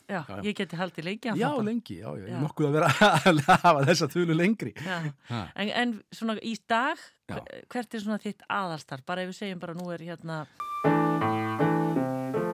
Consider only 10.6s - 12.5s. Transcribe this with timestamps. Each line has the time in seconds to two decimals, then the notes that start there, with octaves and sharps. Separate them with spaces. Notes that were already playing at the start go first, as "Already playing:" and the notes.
Already playing: D6
10.84 E3 A3 D4
11.21 A2
11.59 E3 A3 D4
11.96 C3
12.34 F3 A3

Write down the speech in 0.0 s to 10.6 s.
Já, já, já. ég geti haldið lengi á þetta. Já, lengi, já, já, ég er nokkuð að vera að hafa þessa þúlu lengri. En, en svona í dag, hvert er svona þitt aðalstarf? Bara ef við segjum bara nú er hérna